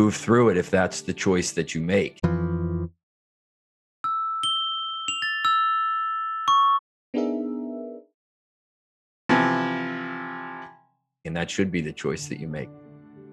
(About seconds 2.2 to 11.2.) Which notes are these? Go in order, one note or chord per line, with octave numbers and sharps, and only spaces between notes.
F2 E3 F3
E6
G7
F7
A6
E6
C#6
B3 D4 D#4 G#4 A#4 E5
C3 E3 F3